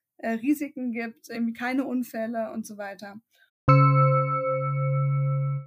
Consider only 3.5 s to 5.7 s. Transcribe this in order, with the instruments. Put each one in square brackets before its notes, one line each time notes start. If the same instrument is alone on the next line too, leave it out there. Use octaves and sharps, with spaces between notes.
[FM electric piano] C#3 C5 E6 C#7